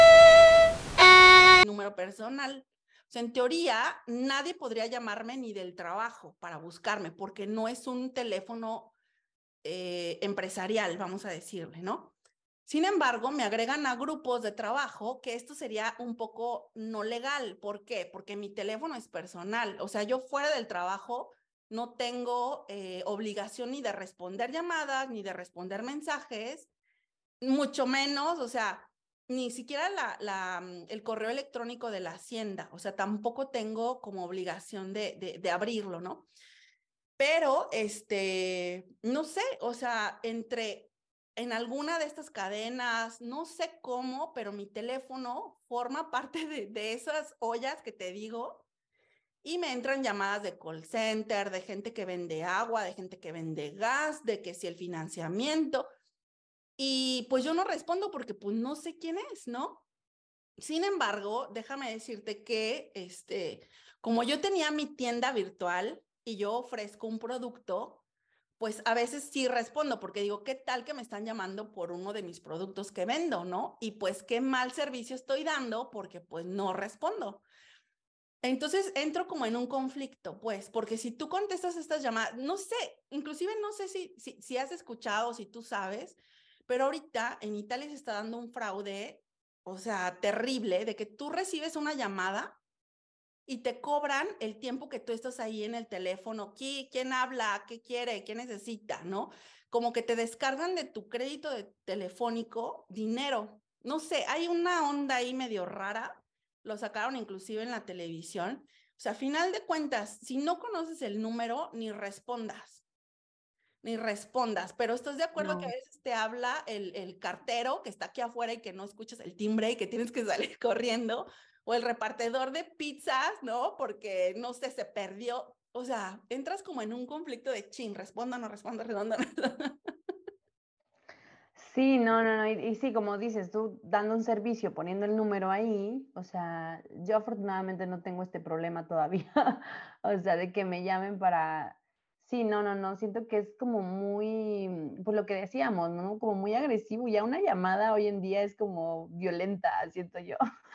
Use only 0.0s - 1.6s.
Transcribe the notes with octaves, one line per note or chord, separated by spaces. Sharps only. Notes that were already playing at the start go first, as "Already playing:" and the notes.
Already playing: E5
F#4